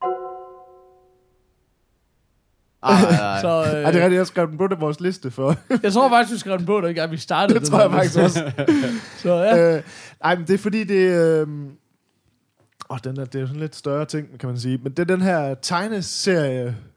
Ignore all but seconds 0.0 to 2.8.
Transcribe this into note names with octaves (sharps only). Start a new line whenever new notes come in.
F#4 B4 C5 F#5 C6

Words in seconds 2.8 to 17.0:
Ej, ej. Så øh, Ej, det er rigtigt, jeg skrev den på det vores liste for. jeg tror faktisk, du skrev den på, da ikke, vi startede det tror jeg faktisk også. Så ja. øh, ej, men det er fordi, det. Øh, åh, den er, det er jo sådan lidt større ting, kan man sige. Men det er den her tegneserie,